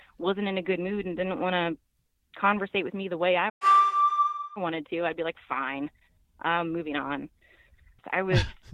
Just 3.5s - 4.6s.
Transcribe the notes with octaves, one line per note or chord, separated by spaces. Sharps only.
D6